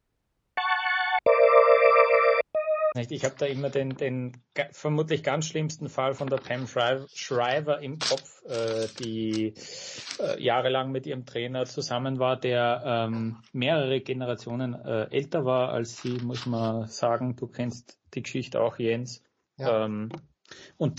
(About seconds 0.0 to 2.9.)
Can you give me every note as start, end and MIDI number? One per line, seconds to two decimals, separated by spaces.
0.57 1.18 78
0.57 1.18 81
0.57 1.18 85
1.26 2.41 70
1.26 2.41 72
1.26 2.41 74
1.26 2.41 76
1.26 2.41 86
2.55 2.92 75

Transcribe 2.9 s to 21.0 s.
nicht, ich habe da immer den, den vermutlich ganz schlimmsten Fall von der Pam Shriver im Kopf, äh, die äh, jahrelang mit ihrem Trainer zusammen war, der ähm, mehrere Generationen äh, älter war als sie, muss man sagen. Du kennst die Geschichte auch, Jens. Ja. Ähm, und